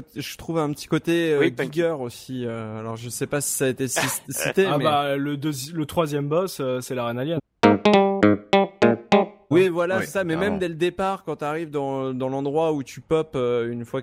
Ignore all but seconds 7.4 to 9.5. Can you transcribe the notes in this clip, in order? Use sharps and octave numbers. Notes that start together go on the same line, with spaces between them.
G#2 A#3
G#3
G3
G#2
G3
A#2 G#3
G3 G#3